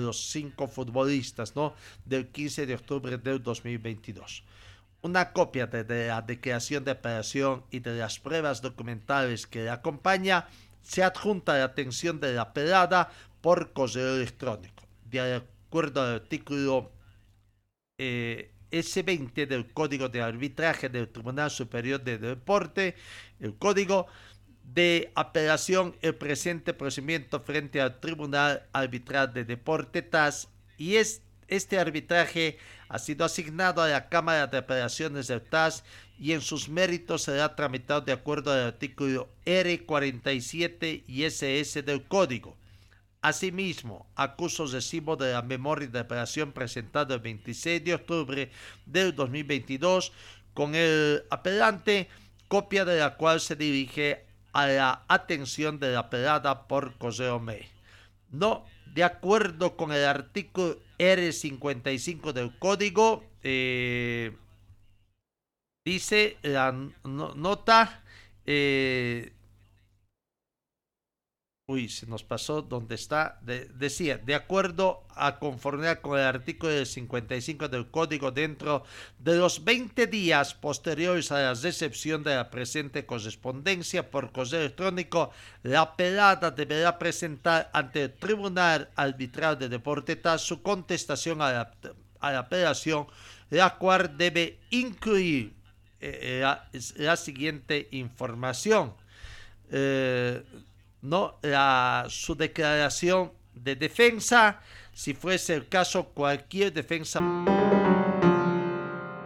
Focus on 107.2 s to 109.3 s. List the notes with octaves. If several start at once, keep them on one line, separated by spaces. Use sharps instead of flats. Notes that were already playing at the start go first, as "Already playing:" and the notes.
Already playing: F3
G3
G#3
G3
F#3
F3